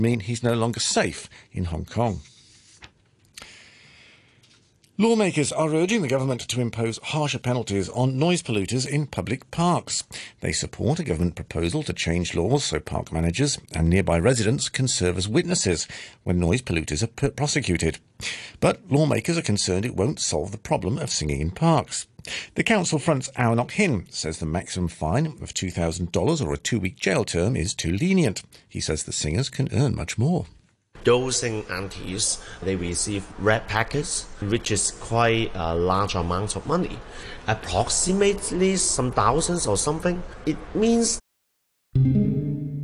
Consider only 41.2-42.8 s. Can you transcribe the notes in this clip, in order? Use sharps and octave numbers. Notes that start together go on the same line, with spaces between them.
C3
C4
G#3
D3